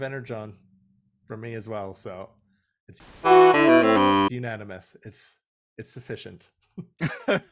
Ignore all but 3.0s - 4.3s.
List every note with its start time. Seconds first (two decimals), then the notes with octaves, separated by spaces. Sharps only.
3.25 E3 F#4
3.54 D3 E4
3.68 B2
3.82 A2 C4
3.96 G2